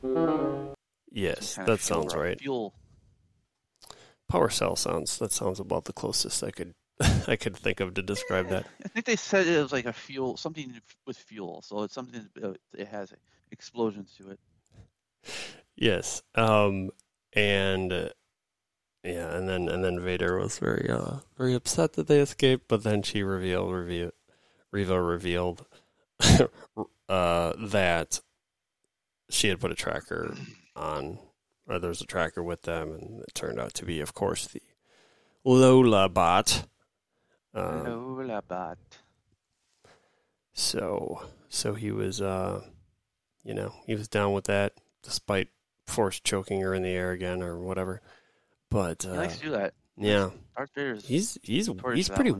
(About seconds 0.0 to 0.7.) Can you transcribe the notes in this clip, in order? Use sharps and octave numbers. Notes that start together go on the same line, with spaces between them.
C3
E3
D#3
C#3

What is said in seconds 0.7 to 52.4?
yes, Some that sounds fuel- right. Fuel. Power cell sounds. That sounds about the closest I could I could think of to describe that. I think they said it was like a fuel, something with fuel. So it's something. uh, It has explosions to it. Yes. Um and uh, yeah, and then and then Vader was very uh very upset that they escaped, but then she revealed reveal Reva revealed uh that she had put a tracker on or there was a tracker with them and it turned out to be of course the Lola bot. Um. So so he was uh you know, he was down with that despite force choking her in the air again or whatever. But He uh, likes to do that. yeah, Darth Vader is. he's he's he's pretty one.